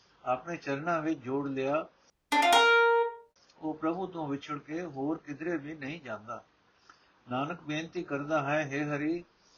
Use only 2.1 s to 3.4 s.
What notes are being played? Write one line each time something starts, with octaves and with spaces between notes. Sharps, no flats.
D4
F4
A#4